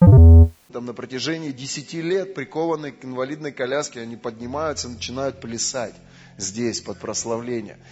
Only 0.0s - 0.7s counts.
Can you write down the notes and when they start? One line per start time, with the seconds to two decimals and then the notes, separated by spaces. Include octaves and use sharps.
0.01 F3
0.07 G2
0.12 C3
0.17 E2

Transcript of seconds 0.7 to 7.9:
там, на протяжении 10 лет, прикованы к инвалидной коляске, они поднимаются, начинают плясать здесь под прославление.